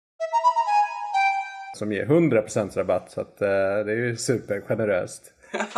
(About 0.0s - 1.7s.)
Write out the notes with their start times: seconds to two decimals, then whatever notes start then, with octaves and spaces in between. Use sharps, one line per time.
0.20 E5
0.33 A#5
0.43 B5
0.56 A#5
0.66 G#5
1.13 G5